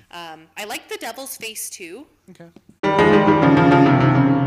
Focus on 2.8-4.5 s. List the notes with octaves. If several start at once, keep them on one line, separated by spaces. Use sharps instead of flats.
D#3 G3
F3 G#3
D#3 G3
D#3 G3
C#3 F3
C#3 F3
C#3 F3
C3 D#3
C3
C#3